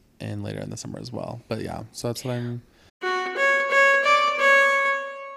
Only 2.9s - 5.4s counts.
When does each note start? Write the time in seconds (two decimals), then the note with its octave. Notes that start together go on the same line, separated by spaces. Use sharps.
3.02 F#4
3.36 C#5
3.70 C#5
4.04 D5
4.39 C#5